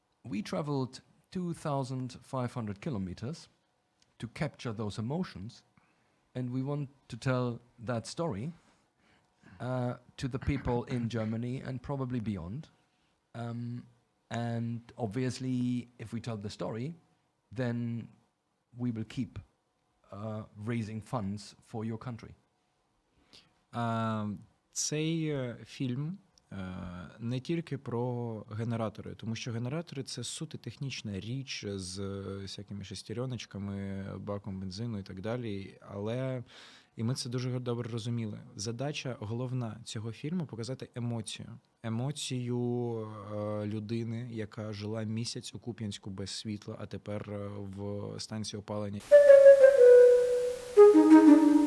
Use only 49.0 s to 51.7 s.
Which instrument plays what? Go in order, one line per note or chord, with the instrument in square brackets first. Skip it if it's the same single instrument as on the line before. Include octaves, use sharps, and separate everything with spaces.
[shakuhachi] D5
C#5
C#5
C5
B4
G#4
D#4
D#4
D4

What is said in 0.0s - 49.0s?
we traveled 2,500 kilometers to capture those emotions. And we want to tell that story uh, to the people in Germany and probably beyond. Um, and obviously, if we tell the story, then we will keep uh, raising funds for your country. А, цей е, фільм е, не тільки про генератори, тому що генератори це суто технічна річ з е, всякими шестереночками, баком бензину і так далі. Але і ми це дуже добре розуміли. Задача головна цього фільму показати емоцію. Емоцію е, людини, яка жила місяць у Куп'янську без світла, а тепер е, в станції опалення